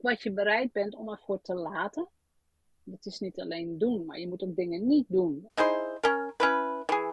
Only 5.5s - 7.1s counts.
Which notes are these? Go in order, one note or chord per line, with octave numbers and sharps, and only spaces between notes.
D#4 E4 G#4 C5
C#4 A#4
C#4 E4 B4
E3 G#4